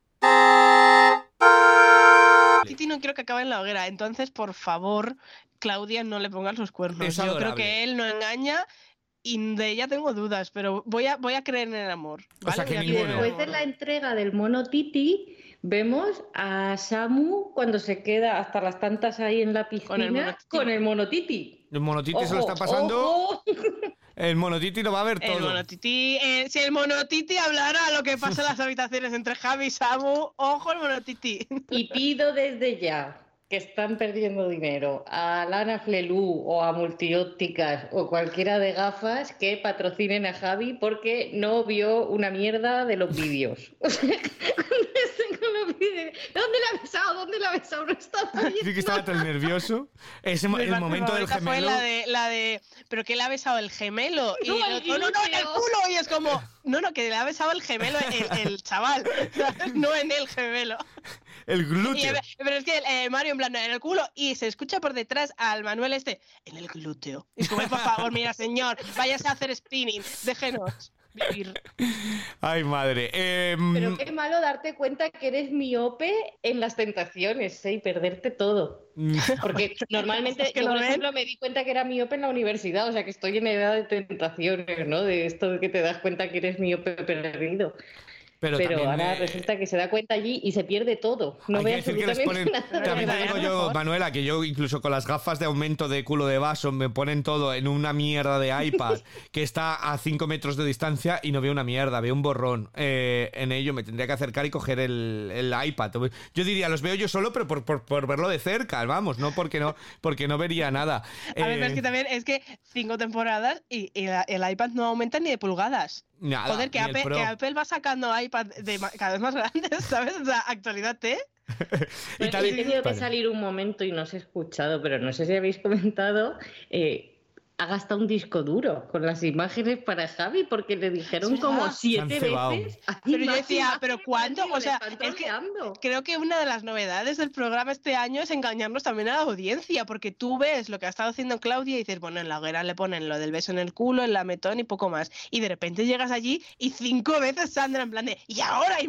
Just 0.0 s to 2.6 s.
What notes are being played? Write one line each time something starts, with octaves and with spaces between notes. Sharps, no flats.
C4 G#4 A5 A#5
F4 A4 A#4 G5